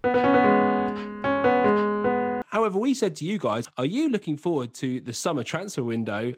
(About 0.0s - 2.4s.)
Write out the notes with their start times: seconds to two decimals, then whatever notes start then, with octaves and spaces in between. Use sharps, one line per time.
0.04 B3
0.14 B3
0.24 C#4
0.34 B3
0.44 G#3
1.24 C#4
1.44 B3
1.64 G#3
2.04 B3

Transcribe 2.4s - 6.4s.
However, we said to you guys, are you looking forward to the summer transfer window